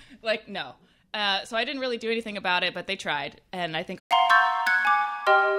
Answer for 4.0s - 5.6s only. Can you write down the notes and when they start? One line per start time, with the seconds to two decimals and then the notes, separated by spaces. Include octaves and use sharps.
4.11 F5 F#5 A#5 C6
4.29 A#5 C6 C#6 E6 G6 A6
4.67 F#6 G#6 C#7
4.85 G#5 D6
5.27 G4 D#5 G5 C6 F6